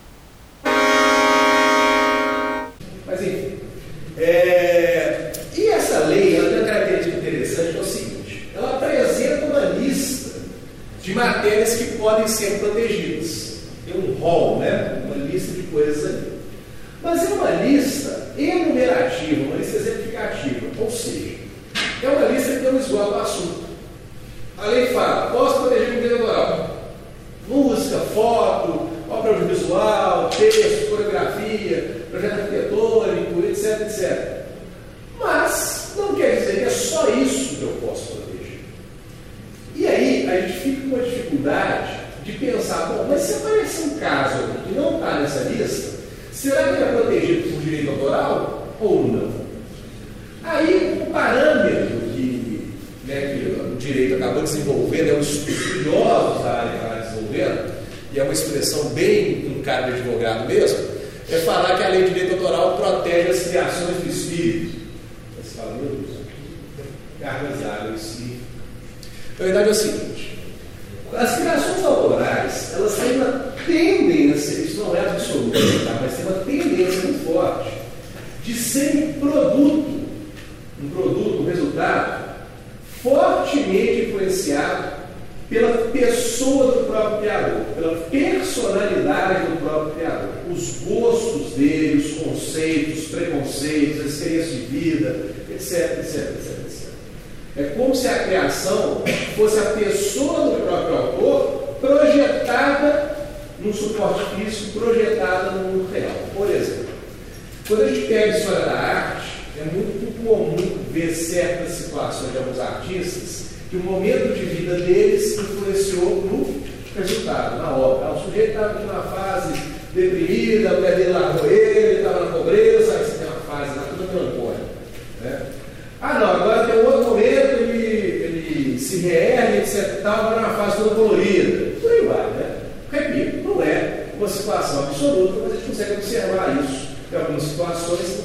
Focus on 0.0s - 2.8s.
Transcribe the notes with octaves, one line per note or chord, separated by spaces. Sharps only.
C4 C#4 D#4 G#4 A#4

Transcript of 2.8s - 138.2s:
Mas enfim, é, e essa lei ela tem uma característica interessante que é o seguinte: ela apresenta uma lista de matérias que podem ser protegidas. Tem um rol, né? uma lista de coisas ali. Mas é uma lista enumerativa, uma lista exemplificativa, ou seja, é uma lista que não esgota o assunto. A lei fala, posso proteger com direito autoral. Música, foto, obra audiovisual, texto, coreografia, projeto arquitetônico, etc, etc. Mas não quer dizer que é só isso que eu posso proteger. E aí a gente fica com a dificuldade de pensar, bom, mas se aparecer um caso que não está nessa lista, será que é protegido por direito autoral ou não? Aí o parâmetro que, né, que o direito acabou desenvolvendo, é os estudiosos da área que desenvolvendo, e é uma expressão bem com cara de advogado mesmo, é falar que a lei de direito autoral protege as criações do espírito. Você fala, meu Deus, gargazado em si. A verdade é o seguinte: as criações autorais, elas têm uma tendência, isso não é absoluto, tá? mas tem uma tendência muito forte de serem produto, um produto, um resultado fortemente influenciado pela pessoa do próprio Criador, pela personalidade do próprio Criador, os gostos dele, os conceitos, os preconceitos, a experiência de vida, etc, etc, etc, etc. É como se a criação fosse a pessoa do próprio autor projetada num suporte físico, projetada no mundo real. Por exemplo, quando a gente pega a história da arte, é muito comum ver certas situações de alguns artistas que o momento de vida deles influenciou no resultado, na obra. O sujeito estava numa fase deprimida, a mulher dele largou ele, estava na pobreza, aí você tem uma fase lá, tudo melancólica. Né? Ah não, agora tem um outro momento, ele, ele se reergue, etc. Estava numa fase toda colorida. Por aí vai, né? Repito, não é uma situação absoluta, mas a gente consegue observar isso em algumas situações,